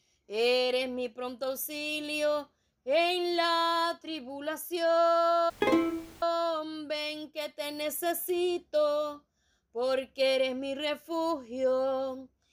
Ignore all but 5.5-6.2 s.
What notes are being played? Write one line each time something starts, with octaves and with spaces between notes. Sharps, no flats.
G#4
C5
E4